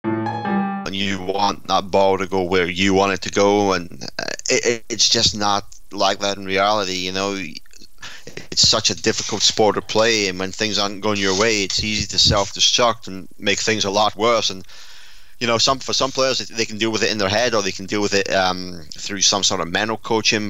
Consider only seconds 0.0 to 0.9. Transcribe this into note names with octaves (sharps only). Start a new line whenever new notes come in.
A2
G#5
G3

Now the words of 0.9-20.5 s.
and you want that ball to go where you want it to go, and uh, it, it's just not like that in reality. You know, it's such a difficult sport to play, and when things aren't going your way, it's easy to self-destruct and make things a lot worse. And you know, some for some players they can deal with it in their head, or they can deal with it um, through some sort of mental coaching.